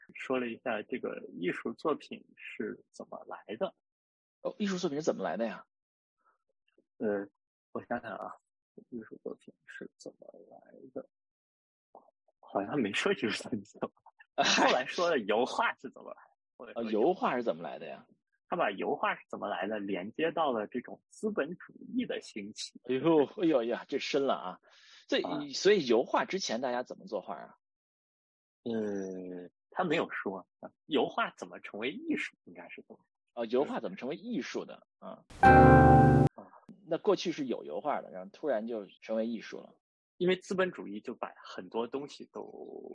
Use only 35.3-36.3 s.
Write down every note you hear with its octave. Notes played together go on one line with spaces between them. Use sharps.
D#2 B2 D3 C4 F#4 G5